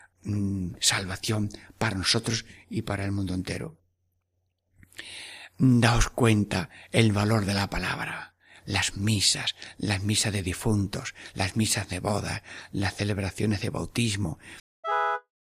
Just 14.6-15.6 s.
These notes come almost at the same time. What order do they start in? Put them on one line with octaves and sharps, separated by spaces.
E5 G#4 B4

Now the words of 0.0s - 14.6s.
mm, salvación para nosotros y para el mundo entero. Daos cuenta el valor de la palabra las misas, las misas de difuntos, las misas de boda, las celebraciones de bautismo,